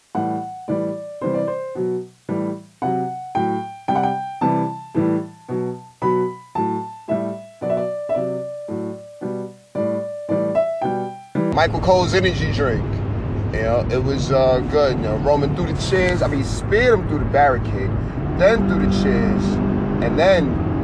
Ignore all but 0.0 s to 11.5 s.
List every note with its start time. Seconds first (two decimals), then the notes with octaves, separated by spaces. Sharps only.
0.15 A2 E3 G3 F#5
0.68 A2 E3 G3 D5
1.21 C3 E3 G3 C5
1.34 D5
1.47 C5
1.75 B2 F#3
2.29 A2 E3 G3
2.82 C3 F#3 F#5
3.35 A2 F#3 G5
3.88 C3 G3 G5
3.95 F#5
4.03 G5
4.41 C3 E3 G3 A5
4.95 A2 E3 G3
5.49 B2 F#3
6.02 B2 F#3 B5
6.55 A2 F#3 A5
7.08 A2 G3 E5
7.61 B2 F#3 D5
7.69 E5
7.77 D5
8.09 E5
8.15 C3 F#3 D5
8.68 A2 F#3
9.21 B2 G3
9.75 A2 G3 D5
10.28 A2 E3 G3 D5
10.55 E5
10.81 B2 G3 G5
11.35 E3 G3